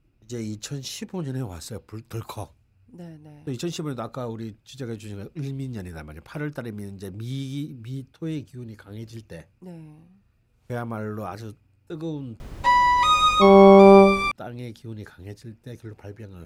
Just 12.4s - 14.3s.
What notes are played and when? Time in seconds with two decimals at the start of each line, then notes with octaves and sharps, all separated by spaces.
12.64 B5
13.03 D#6
13.41 G3 C#6
13.80 D6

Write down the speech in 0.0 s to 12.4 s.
이제 2015년에 왔어요? 불 덜컥. 네. 네. 또 2015년도 아까 우리 지적해 주신 거 을민년이란 말이에요. 8월 달이면 이제 미 미토의 기운이 강해질 때 네. 그야말로 아주 뜨거운